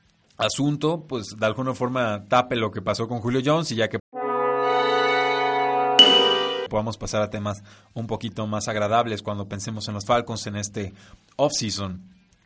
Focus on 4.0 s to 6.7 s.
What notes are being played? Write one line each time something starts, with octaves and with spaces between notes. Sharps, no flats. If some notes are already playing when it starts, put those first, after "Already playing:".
C#3 B3
A4 F#5 B6
G4 A#4 B4 F#7